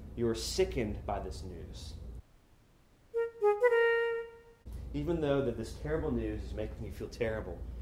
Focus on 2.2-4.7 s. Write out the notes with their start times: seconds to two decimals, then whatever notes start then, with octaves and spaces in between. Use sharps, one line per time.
3.14 A#4
3.41 G#4
3.61 B4
3.70 A#4